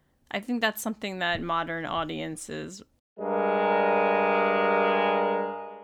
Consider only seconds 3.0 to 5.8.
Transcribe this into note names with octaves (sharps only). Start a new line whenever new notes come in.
G2 G3 G#3 A#4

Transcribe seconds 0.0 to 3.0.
I think that's something that modern audiences